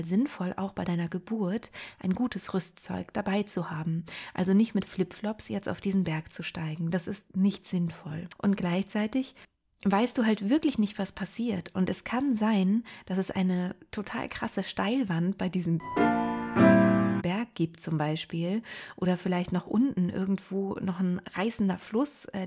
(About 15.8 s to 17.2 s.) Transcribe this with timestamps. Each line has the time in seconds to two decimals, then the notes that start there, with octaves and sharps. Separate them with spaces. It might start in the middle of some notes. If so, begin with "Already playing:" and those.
Already playing: B5
15.96 F3 A#3 D4 F4
16.56 A#2 G3 C4 E4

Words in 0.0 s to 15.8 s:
sinnvoll, auch bei deiner Geburt ein gutes Rüstzeug dabei zu haben. Also nicht mit Flipflops jetzt auf diesen Berg zu steigen. Das ist nicht sinnvoll. Und gleichzeitig weißt du halt wirklich nicht, was passiert. Und es kann sein, dass es eine total krasse Steilwand bei diesem